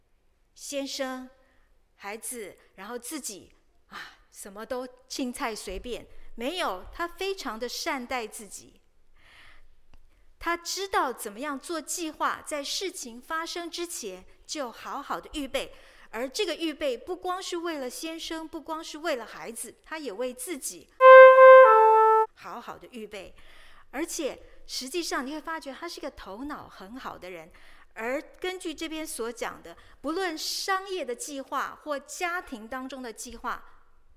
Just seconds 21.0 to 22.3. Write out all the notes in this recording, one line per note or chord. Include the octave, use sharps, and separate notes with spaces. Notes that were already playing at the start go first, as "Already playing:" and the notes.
Already playing: C5
C5
A4